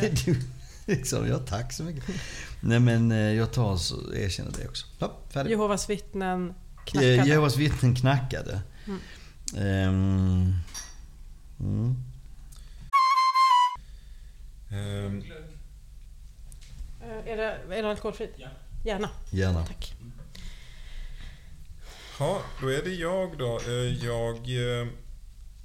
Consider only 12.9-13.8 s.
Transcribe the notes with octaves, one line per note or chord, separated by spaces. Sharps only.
C#6
C6
C#6
C6
C6
B5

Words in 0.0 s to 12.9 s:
jag. Du, liksom, ja, tack så mycket. Nej men eh, jag tar så erkänner det också. Ja, färdig. Jehovas vittnen Eh, knackade. Jehovas vittnen knackade. Mm. Ehm, mm.